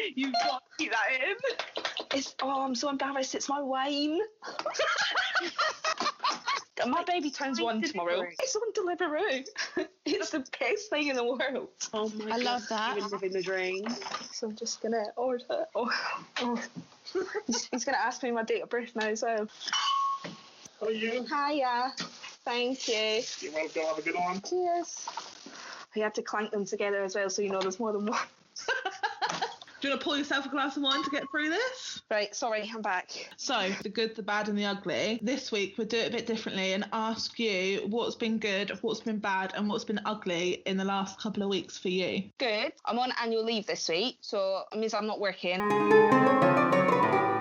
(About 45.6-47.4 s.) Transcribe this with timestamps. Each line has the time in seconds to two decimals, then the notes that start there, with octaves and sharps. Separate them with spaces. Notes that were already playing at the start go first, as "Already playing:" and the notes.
Already playing: G#3
45.70 G#4
45.80 D#4
45.91 A4
46.12 C4 C5
46.26 C#5
46.42 F3 C#5
46.57 D5
46.72 F#3 C#5
46.88 C5
46.92 B4
47.03 A2
47.12 G4